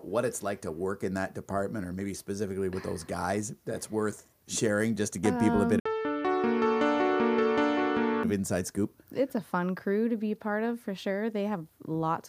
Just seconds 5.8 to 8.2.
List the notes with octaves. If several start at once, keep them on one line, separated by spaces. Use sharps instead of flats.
A4
D4
F#4
A#3
A4
D4
F#4
A#3
A4
D4
F#4
A#3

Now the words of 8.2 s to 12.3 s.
Um, of inside scoop? it's a fun crew to be a part of for sure. They have lots